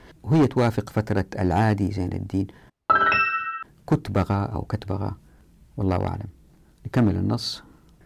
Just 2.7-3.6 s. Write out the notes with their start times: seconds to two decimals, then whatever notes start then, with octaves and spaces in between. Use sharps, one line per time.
2.90 E6
2.95 G6
3.01 F#6
3.06 A#6
3.12 E7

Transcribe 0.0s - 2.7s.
وهي توافق فترة العادي زين الدين